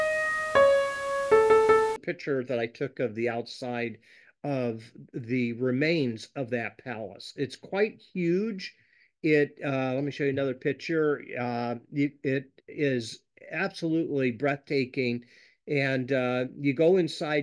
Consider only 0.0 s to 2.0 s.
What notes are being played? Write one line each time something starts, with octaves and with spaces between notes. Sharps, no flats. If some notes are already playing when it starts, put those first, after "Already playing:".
Already playing: D#5
C#5
A4
A4
A4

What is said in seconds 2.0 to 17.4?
picture that I took of the outside of the remains of that palace. It's quite huge. It uh, let me show you another picture. Uh, it, it is absolutely breathtaking, and uh, you go inside